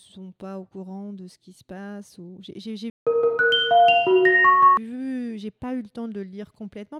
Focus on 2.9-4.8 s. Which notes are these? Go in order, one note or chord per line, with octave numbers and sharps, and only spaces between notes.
A#4
A#4
F#6
G7
F5
F7
F#4
A#6
C#6
C#6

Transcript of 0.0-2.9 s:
sont pas au courant de ce qui se passe. J'ai